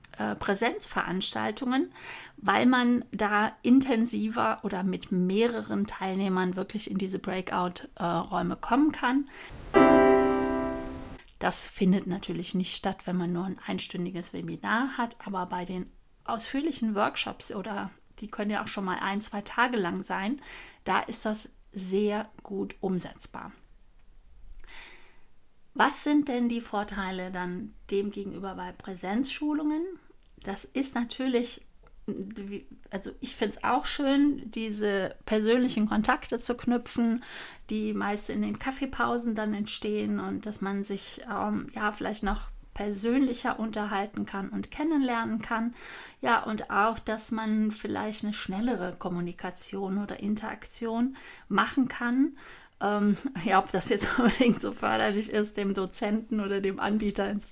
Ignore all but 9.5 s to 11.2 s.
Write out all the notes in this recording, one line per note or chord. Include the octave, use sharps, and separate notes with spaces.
C4 D4 E4 G4